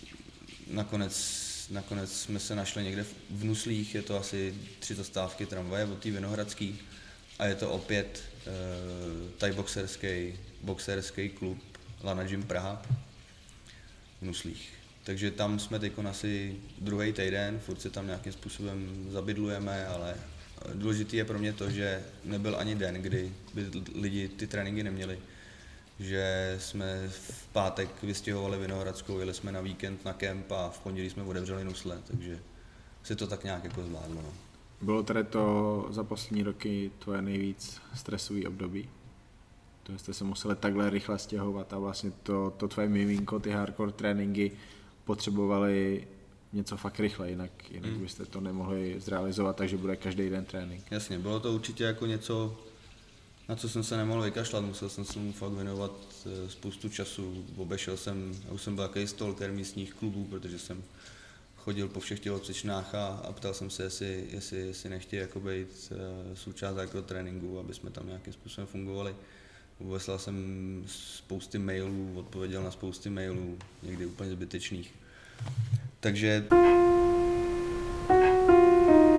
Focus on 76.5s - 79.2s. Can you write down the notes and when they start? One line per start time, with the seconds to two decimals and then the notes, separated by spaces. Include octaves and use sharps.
76.51 F4
78.10 F#4
78.48 F4
78.88 D#4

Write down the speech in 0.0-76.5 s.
nakonec, nakonec jsme se našli někde v Nuslích, je to asi tři zastávky tramvaje od té Vinohradský a je to opět uh, thai boxerský, boxerský klub Lana Gym Praha v Nuslích. Takže tam jsme teď asi druhý týden, furt se tam nějakým způsobem zabydlujeme, ale důležitý je pro mě to, že nebyl ani den, kdy by lidi ty tréninky neměli. Že jsme v pátek vystěhovali Vinohradskou, jeli jsme na víkend na kemp a v pondělí jsme otevřeli Nusle, takže si to tak nějak jako zvládlo. No. Bylo tedy to za poslední roky tvoje nejvíc stresový období? To jste se museli takhle rychle stěhovat a vlastně to, to tvoje miminko, ty hardcore tréninky potřebovali něco fakt rychle, jinak, jinak mm. byste to nemohli zrealizovat, takže bude každý den trénink. Jasně, bylo to určitě jako něco, na co jsem se nemohl vykašlat, musel jsem se mu fakt věnovat eh, spoustu času, obešel jsem, já už jsem byl takový stalker místních klubů, protože jsem chodil po všech tělocvičnách a, a ptal jsem se, jestli, jestli, jestli nechtějí jako být uh, součást jako tréninku, aby jsme tam nějakým způsobem fungovali. Poslal jsem spousty mailů, odpověděl na spousty mailů, někdy úplně zbytečných. Takže